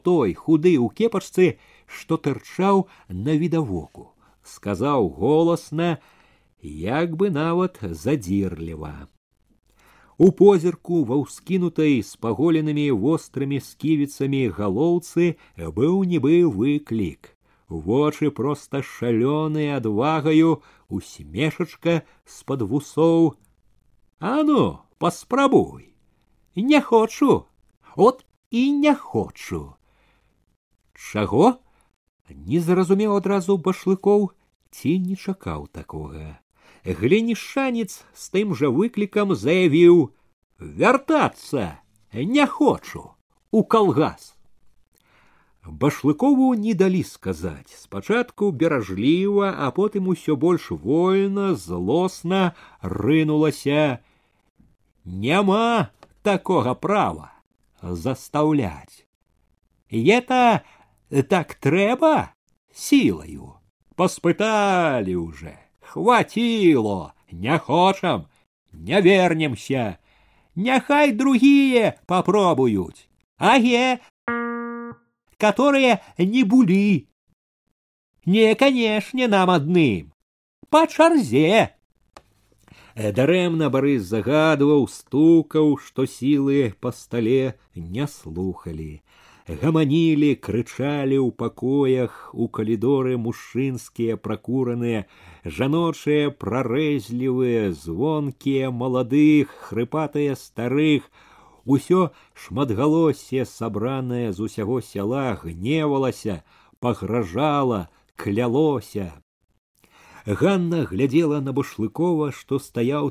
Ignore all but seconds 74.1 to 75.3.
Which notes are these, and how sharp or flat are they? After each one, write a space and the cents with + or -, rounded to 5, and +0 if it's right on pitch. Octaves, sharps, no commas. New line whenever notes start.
A#3 +20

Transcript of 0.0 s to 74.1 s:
той худы ў кепачцы што тырчаў на відавоку сказаў голасна як бы нават задзірліва у позірку ва ўскінутай з паголенымі вострымі сківіцамі галоўцы быў нібы выклік вочы проста шалёныя адвагаю усмешачка з-пад вусоў а ну паспрабуй не хочу от і не хочу. Чаго? Не зразумеў адразу башлыкоў ці не чакаў такога. Глінішанец з тым жа выклікам заявіў: вяртацца не хочу у калгас. Башлыкову не далі сказаць спачатку беражліва, а потым усё больш вольна, злосна рынулася: няма такога права заставлять. Это так треба силою. Поспытали уже, хватило, не хочем, не вернемся. Няхай другие попробуют, а е,